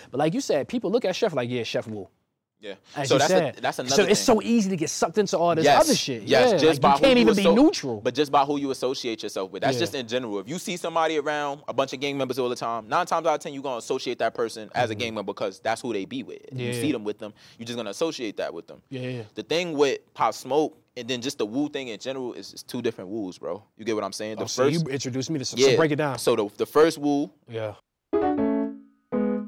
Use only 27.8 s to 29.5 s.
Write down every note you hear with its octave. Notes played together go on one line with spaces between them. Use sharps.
E4 G#4
D4 F#4
A3 C#4
G#3 B3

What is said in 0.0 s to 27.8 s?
But like you said, people look at Sheff like yeah, Sheff woo. Yeah. As so you that's said. a, that's another. So it's thing. so easy to get sucked into all this yes, other shit. Yes, yeah, just like, by you can't who even be asso- neutral. But just by who you associate yourself with. That's Yeah. just in general. If you see somebody around a bunch of gang members all the time, nine times out of ten you're gonna associate that person as a gang member because that's who they be with. You Mm-hmm. See them with them, you're just gonna associate that with them. Yeah, yeah. The thing with Pop Smoke and then just the woo thing in general is, is two different woos, bro. You get what I'm saying? The Oh, so you introduced me to so, so break it down. So the the first woo Yeah.